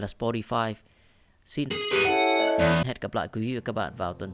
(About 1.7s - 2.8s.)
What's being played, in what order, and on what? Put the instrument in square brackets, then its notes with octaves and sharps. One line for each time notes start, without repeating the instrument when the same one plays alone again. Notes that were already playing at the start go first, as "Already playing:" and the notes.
[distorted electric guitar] G#4
[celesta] G4 D#7 [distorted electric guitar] G#4 B4
[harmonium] C#4 E4 A4 [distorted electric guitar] F#5
[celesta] D#5
[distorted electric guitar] E2 [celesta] D5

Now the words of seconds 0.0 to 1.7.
là Spotify. Xin